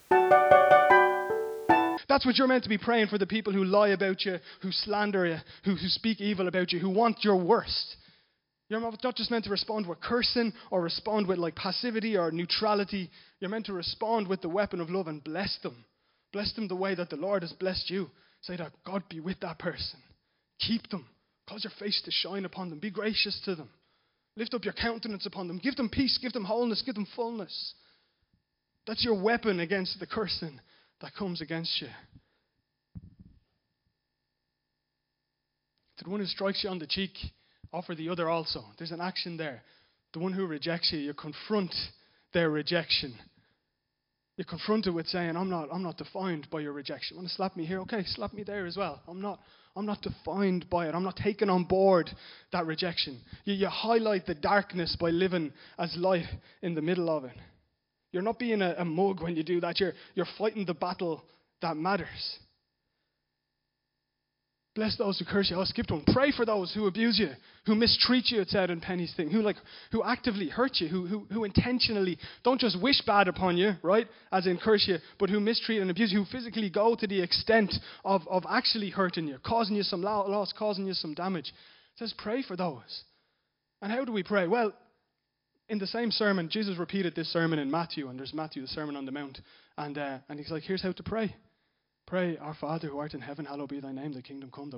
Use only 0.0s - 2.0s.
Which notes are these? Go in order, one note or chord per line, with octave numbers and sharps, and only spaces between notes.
F#4 F#5 A5
D5 F#5
C#5 D5 F#5
D5 F#5
F#4 G5 B5
A4
E4 F#5 A5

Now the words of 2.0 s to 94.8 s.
That's what you're meant to be praying for the people who lie about you, who slander you, who, who speak evil about you, who want your worst. You're not just meant to respond with cursing or respond with like passivity or neutrality. You're meant to respond with the weapon of love and bless them. Bless them the way that the Lord has blessed you. Say that God be with that person. Keep them. Cause your face to shine upon them. Be gracious to them. Lift up your countenance upon them. Give them peace. Give them wholeness. Give them fullness. That's your weapon against the cursing that comes against you. To the one who strikes you on the cheek, offer the other also. There's an action there. The one who rejects you, you confront their rejection. You confront it with saying, I'm not, I'm not defined by your rejection. You want to slap me here? Okay, slap me there as well. I'm not, I'm not defined by it. I'm not taking on board that rejection. You, you highlight the darkness by living as light in the middle of it. You're not being a, a mug when you do that. You're, you're fighting the battle that matters. Bless those who curse you. I'll skip them. Pray for those who abuse you, who mistreat you, it said in Penny's thing, who like who actively hurt you, who, who, who intentionally don't just wish bad upon you, right? As in curse you, but who mistreat and abuse you, who physically go to the extent of, of actually hurting you, causing you some loss, causing you some damage. It says pray for those. And how do we pray? Well, in the same sermon, Jesus repeated this sermon in Matthew, and there's Matthew, the Sermon on the Mount, and uh, and he's like, here's how to pray. Pray, Our Father who art in heaven, hallowed be thy name, thy kingdom come, thy